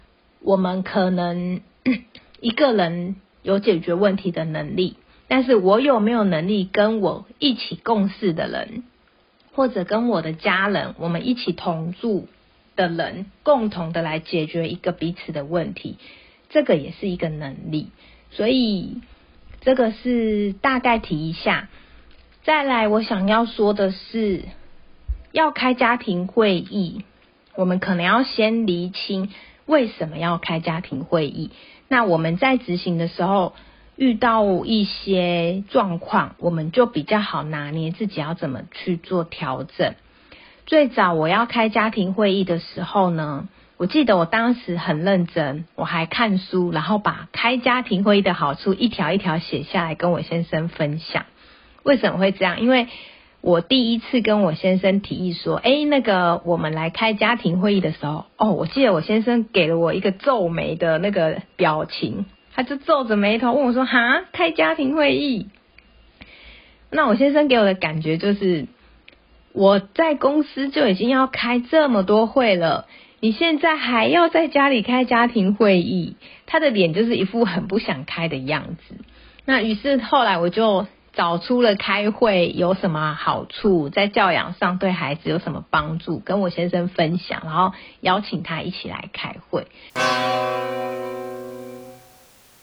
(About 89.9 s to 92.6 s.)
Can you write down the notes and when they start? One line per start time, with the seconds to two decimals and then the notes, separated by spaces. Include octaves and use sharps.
89.96 B2 C4